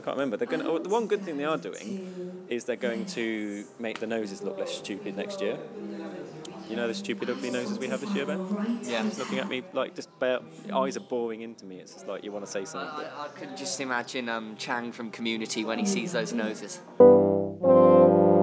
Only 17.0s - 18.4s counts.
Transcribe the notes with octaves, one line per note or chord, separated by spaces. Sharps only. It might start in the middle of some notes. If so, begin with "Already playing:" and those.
Already playing: G2 E3 B3 B4
G2 F3 C4 C5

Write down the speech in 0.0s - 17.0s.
I can't remember. They're going. Oh, the one good thing they are doing is they're going to make the noses look less stupid next year. You know the stupid ugly noses we have this year, Ben? Yeah. Just looking at me like just bare, eyes are boring into me. It's just like you want to say something. I, I could just imagine um, Chang from Community when he sees those noses.